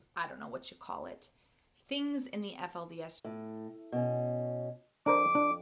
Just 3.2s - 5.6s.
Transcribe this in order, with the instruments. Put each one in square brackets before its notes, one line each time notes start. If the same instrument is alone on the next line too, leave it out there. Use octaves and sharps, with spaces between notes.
[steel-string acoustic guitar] A2
B2 C#4
[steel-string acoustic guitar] F2 [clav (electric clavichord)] D4 A#4 C5 [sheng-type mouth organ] D6
[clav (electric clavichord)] D4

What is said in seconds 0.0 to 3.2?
I don't know what you call it, things in the FLDS